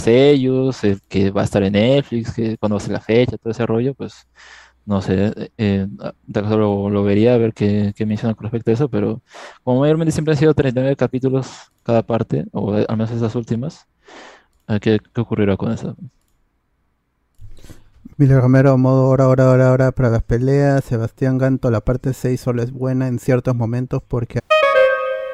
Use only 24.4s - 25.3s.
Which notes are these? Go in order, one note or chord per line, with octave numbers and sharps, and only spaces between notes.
D#5
C#5
C5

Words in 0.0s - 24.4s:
sellos, el que va a estar en Netflix, que cuando va a ser la fecha, todo ese rollo, pues no sé, eh, eh, lo, lo vería a ver qué, qué mencionan con respecto a eso, pero como mayormente siempre han sido 39 capítulos cada parte, o al menos esas últimas, ¿qué, qué ocurrirá con eso? Miller Romero, modo hora, hora, hora, hora para las peleas. Sebastián Ganto, la parte 6 solo es buena en ciertos momentos porque